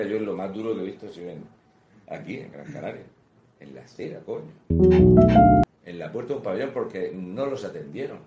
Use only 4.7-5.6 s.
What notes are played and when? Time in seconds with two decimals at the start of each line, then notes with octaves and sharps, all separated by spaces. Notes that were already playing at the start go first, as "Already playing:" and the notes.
Already playing: E2
4.79 F#3
4.99 B1
5.17 A3 E5
5.35 D2 F5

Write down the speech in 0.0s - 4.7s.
Yo es lo más duro que he visto si ven aquí en Gran Canaria. En la acera, coño.